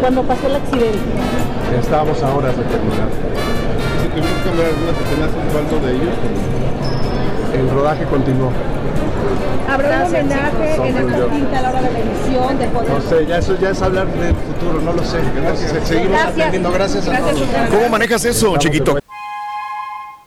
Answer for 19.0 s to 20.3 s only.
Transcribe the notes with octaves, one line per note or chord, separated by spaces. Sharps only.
G#5 C6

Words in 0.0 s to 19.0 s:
cuando pasó el accidente? Estábamos a horas de terminar. Si tuvimos que cambiar algunas escenas, Osvaldo, de ellos. El rodaje continuó. ¿Habrá un homenaje en esta cinta a la hora de la emisión? De poder... No sé, ya eso ya es hablar del futuro, no lo sé. Entonces, seguimos Gracias. atendiendo. Gracias a Gracias, todos. ¿Cómo manejas eso, chiquito?